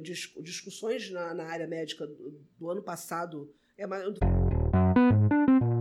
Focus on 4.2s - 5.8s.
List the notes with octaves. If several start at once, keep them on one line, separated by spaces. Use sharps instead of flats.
F1
D#1
F#2
B3
G#2
D4
C4
A#2